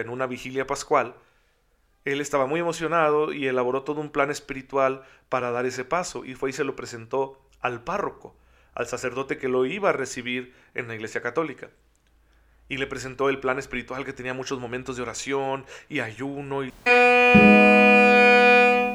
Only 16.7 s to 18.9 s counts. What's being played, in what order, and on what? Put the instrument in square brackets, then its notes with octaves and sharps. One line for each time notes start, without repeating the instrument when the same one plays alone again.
[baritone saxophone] B3
[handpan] G#3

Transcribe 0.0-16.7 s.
en una vigilia pascual, él estaba muy emocionado y elaboró todo un plan espiritual para dar ese paso y fue y se lo presentó al párroco, al sacerdote que lo iba a recibir en la iglesia católica. Y le presentó el plan espiritual que tenía muchos momentos de oración y ayuno y